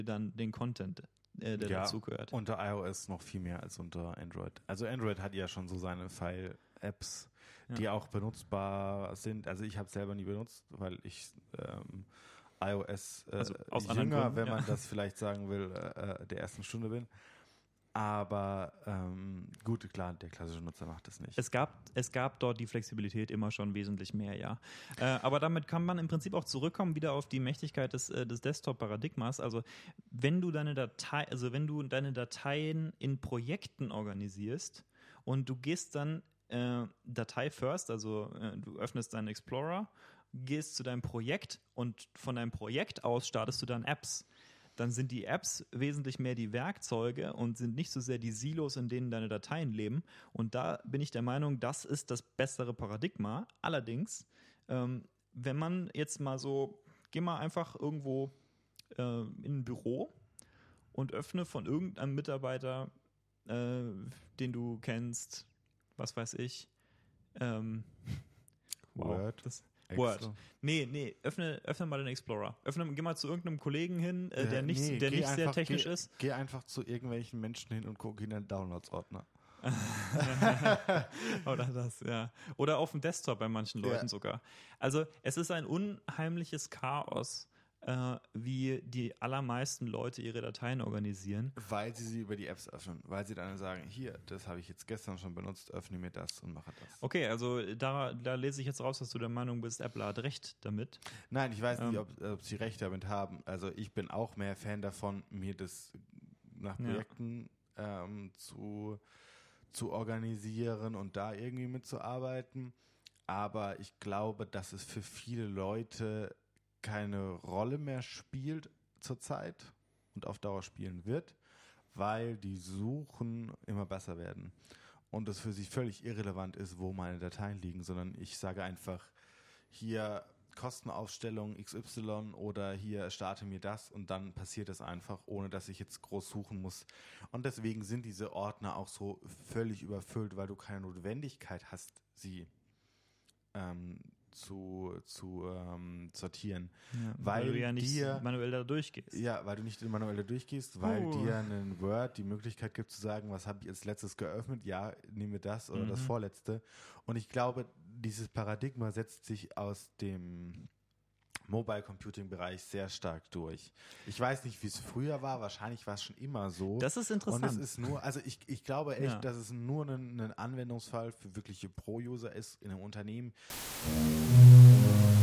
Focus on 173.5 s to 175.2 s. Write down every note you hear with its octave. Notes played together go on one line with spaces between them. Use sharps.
D#2
B2
G#2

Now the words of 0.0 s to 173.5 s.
dann den Content, äh, der dazugehört. Unter iOS noch viel mehr als unter Android. Also Android hat ja schon so seine File-Apps, die auch benutzbar sind. Also ich habe selber nie benutzt, weil ich ähm, iOS äh, Also jünger, Gründen, wenn ja. man das vielleicht sagen will, äh, äh, der ersten Stunde bin. Aber ähm, gut, klar, der klassische Nutzer macht das nicht. Es gab, es gab dort die Flexibilität immer schon wesentlich mehr, ja. Äh, aber damit kann man im Prinzip auch zurückkommen wieder auf die Mächtigkeit des, äh, des Desktop-Paradigmas. Also wenn du deine Datei, also wenn du deine Dateien in Projekten organisierst und du gehst dann äh, Datei first, also äh, du öffnest deinen Explorer, gehst zu deinem Projekt und von deinem Projekt aus startest du dann Apps dann sind die Apps wesentlich mehr die Werkzeuge und sind nicht so sehr die Silos, in denen deine Dateien leben. Und da bin ich der Meinung, das ist das bessere Paradigma. Allerdings, ähm, wenn man jetzt mal so, geh mal einfach irgendwo äh, in ein Büro und öffne von irgendeinem Mitarbeiter, äh, den du kennst, was weiß ich, ähm, Word. Das, Excel. Word. Nee, nee, öffne, öffne mal den Explorer. Öffne, geh mal zu irgendeinem Kollegen hin, äh, der Äh, nicht, nee, der nicht sehr einfach- technisch geh, ist. Geh einfach zu irgendwelchen Menschen hin und guck in den Downloads-Ordner. Oder das, ja. Oder auf dem Desktop bei manchen Leuten Ja. sogar. Also es ist ein unheimliches Chaos, äh, wie die allermeisten Leute ihre Dateien organisieren. Weil sie sie über die Apps öffnen. Weil sie dann sagen, hier, das habe ich jetzt gestern schon benutzt, öffne mir das und mache das. Okay, also da, da lese ich jetzt raus, dass du der Meinung bist, Apple hat recht damit. Nein, ich weiß nicht, Ähm. ob, ob sie recht damit haben. Also ich bin auch mehr Fan davon, mir das nach Ja. Projekten ähm, zu, zu organisieren und da irgendwie mitzuarbeiten. Aber ich glaube, dass es für viele Leute keine Rolle mehr spielt zurzeit und auf Dauer spielen wird, weil die Suchen immer besser werden und es für sie völlig irrelevant ist, wo meine Dateien liegen, sondern ich sage einfach, hier Kostenaufstellung XY oder hier starte mir das und dann passiert es einfach, ohne dass ich jetzt groß suchen muss. Und deswegen sind diese Ordner auch so völlig überfüllt, weil du keine Notwendigkeit hast, sie ähm, zu, zu ähm, sortieren. weil, du ja nicht dir manuell da durchgehst. ja, weil du nicht manuell da durchgehst, weil Uh. dir ein Word die Möglichkeit gibt zu sagen, was habe ich als letztes geöffnet? Ja, nehme das oder Mhm. das vorletzte. Und ich glaube, dieses Paradigma setzt sich aus dem Mobile Computing Bereich sehr stark durch. Ich weiß nicht, wie es früher war. Wahrscheinlich war es schon immer so. Das ist interessant. Und es ist nur, also ich, ich glaube echt, Ja. dass es nur ein, ein Anwendungsfall für wirkliche Pro-User ist. In einem Unternehmen